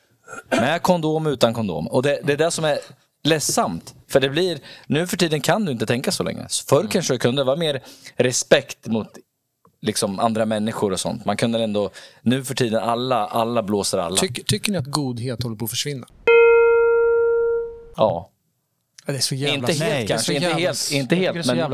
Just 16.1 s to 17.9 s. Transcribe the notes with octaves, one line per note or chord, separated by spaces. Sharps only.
A#4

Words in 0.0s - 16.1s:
Med kondom, utan kondom. Och det, det är det som är ledsamt. För det blir, nu för tiden kan du inte tänka så länge. Förr kanske du kunde, det var mer respekt mot liksom, andra människor och sånt. Man kunde ändå, nu för tiden, alla, alla blåser alla. Tycker, tycker ni att godhet håller på att försvinna?